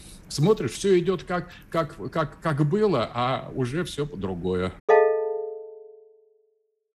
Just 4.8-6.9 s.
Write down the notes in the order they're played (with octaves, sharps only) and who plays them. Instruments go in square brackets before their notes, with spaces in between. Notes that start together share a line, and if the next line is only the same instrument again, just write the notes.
[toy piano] G#4 A4 D#5 F5 A5